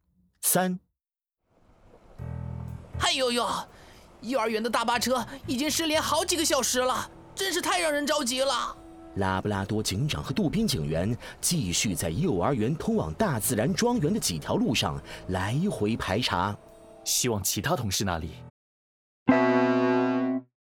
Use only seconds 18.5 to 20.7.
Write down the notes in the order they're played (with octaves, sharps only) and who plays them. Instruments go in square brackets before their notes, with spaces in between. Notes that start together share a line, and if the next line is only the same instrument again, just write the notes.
[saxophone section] B2 [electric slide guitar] C4 E5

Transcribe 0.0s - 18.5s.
三。哎呦呦，幼儿园的大巴车已经失联好几个小时了，真是太让人着急了。拉布拉多警长和杜宾警员继续在幼儿园通往大自然庄园的几条路上来回排查，希望其他同事那里